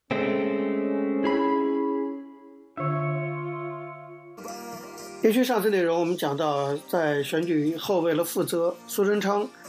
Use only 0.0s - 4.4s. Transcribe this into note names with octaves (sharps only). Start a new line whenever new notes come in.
G#3 A3 C4 C#4
E4 G#4 B5
D3 D4 F4 C#5 E5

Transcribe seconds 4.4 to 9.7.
延续上次内容，我们讲到，在选举后，为了负责，苏贞昌